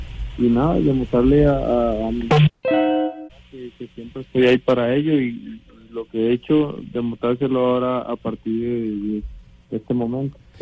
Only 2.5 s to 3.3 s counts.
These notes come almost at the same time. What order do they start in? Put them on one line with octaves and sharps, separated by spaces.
C5 E5 D#4 F#5